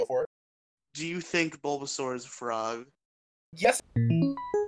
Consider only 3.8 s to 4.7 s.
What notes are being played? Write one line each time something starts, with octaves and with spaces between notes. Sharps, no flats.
A#2
E3
C#4
B5
G#4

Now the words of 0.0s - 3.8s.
for it. Do you think Bulbasaur is a frog? Yes